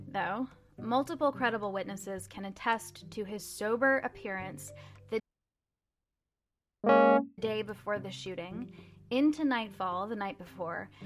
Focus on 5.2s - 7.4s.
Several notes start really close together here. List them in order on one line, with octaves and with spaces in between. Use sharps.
G#3 A#3 C#4